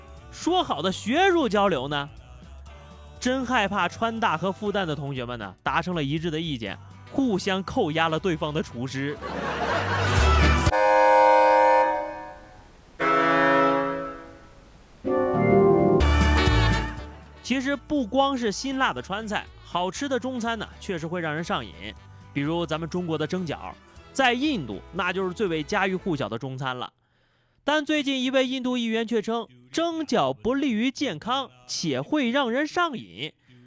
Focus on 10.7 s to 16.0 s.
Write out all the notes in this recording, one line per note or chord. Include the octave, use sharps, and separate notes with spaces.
D#4 C5 D5 F#5 G#5
C#3 E3
C4 D4 F#4 D5
A#2 D#3 G3 A#3 F5
G3 F4 G4
E3
F#3 G3 A#3 D4